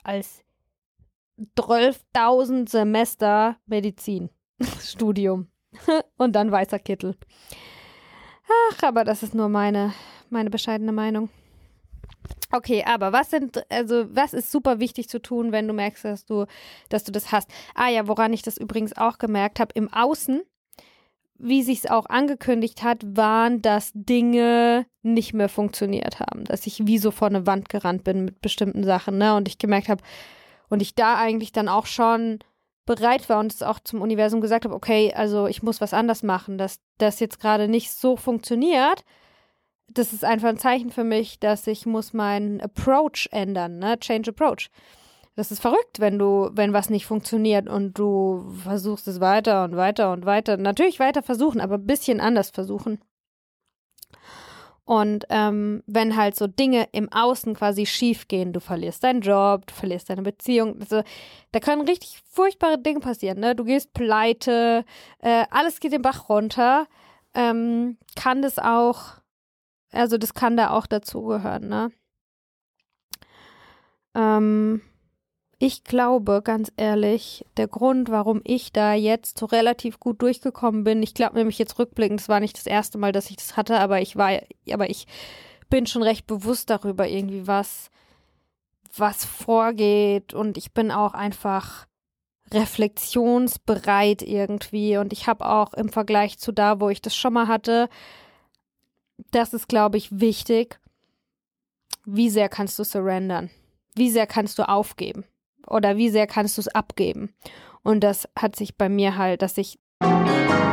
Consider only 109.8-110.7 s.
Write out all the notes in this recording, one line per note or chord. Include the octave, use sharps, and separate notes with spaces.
B1 F3 A3 G4 F#5 C#6
C#3 D#4 G#6 D#7
D2 G2 E3 D#5 A#5 C6 C#6 F6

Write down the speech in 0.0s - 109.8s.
als 12.000 Semester Medizinstudium und dann weißer Kittel. Ach, aber das ist nur meine, meine bescheidene Meinung. Okay, aber was sind, also was ist super wichtig zu tun, wenn du merkst, dass du, dass du das hast? Ah ja, woran ich das übrigens auch gemerkt habe, im Außen, wie sich es auch angekündigt hat, waren, dass Dinge nicht mehr funktioniert haben, dass ich wie so vor eine Wand gerannt bin mit bestimmten Sachen, ne? Und ich gemerkt habe, und ich da eigentlich dann auch schon bereit war und es auch zum Universum gesagt habe, okay, also ich muss was anders machen, dass das jetzt gerade nicht so funktioniert das ist einfach ein Zeichen für mich, dass ich muss meinen Approach ändern, ne? Change Approach. Das ist verrückt, wenn du, wenn was nicht funktioniert und du versuchst es weiter und weiter und weiter. Natürlich weiter versuchen, aber ein bisschen anders versuchen. Und ähm, wenn halt so Dinge im Außen quasi schief gehen, du verlierst deinen Job, du verlierst deine Beziehung, also da können richtig furchtbare Dinge passieren, ne? Du gehst pleite, äh, alles geht den Bach runter, ähm, kann das auch also das kann da auch dazugehören, ne? Ähm, ich glaube, ganz ehrlich, der Grund, warum ich da jetzt so relativ gut durchgekommen bin, ich glaube nämlich jetzt rückblickend, es war nicht das erste Mal, dass ich das hatte, aber ich war, aber ich bin schon recht bewusst darüber irgendwie, was, was vorgeht und ich bin auch einfach reflexionsbereit irgendwie und ich habe auch im Vergleich zu da, wo ich das schon mal hatte, das ist, glaube ich, wichtig. Wie sehr kannst du surrendern? Wie sehr kannst du aufgeben? Oder wie sehr kannst du es abgeben? Und das hat sich bei mir halt, dass ich